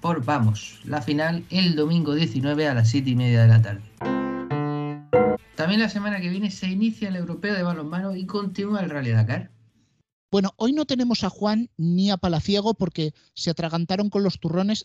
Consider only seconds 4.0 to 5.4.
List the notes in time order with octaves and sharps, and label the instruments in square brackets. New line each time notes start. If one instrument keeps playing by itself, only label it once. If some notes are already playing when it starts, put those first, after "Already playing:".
[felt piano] C#2 C4
D3
[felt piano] D2 G#2 D#3 [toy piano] B4 F#5